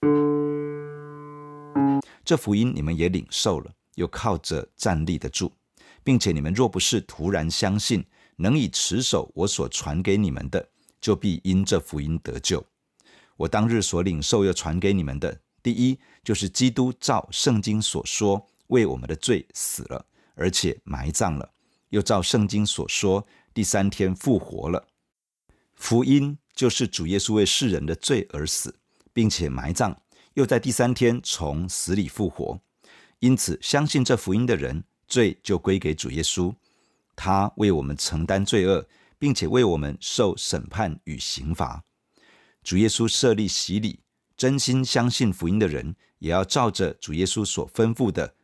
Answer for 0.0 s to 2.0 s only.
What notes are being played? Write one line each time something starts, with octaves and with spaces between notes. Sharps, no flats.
D3
C#3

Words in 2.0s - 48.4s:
这福音你们也领受了，又靠着站立得住，并且你们若不是突然相信，能以持守我所传给你们的，就必因这福音得救。我当日所领受又传给你们的，第一就是基督照圣经所说。”为我们的罪死了，而且埋葬了，又照圣经所说，第三天复活了。福音就是主耶稣为世人的罪而死，并且埋葬，又在第三天从死里复活。因此，相信这福音的人，罪就归给主耶稣，他为我们承担罪恶，并且为我们受审判与刑罚。主耶稣设立洗礼，真心相信福音的人，也要照着主耶稣所吩咐的。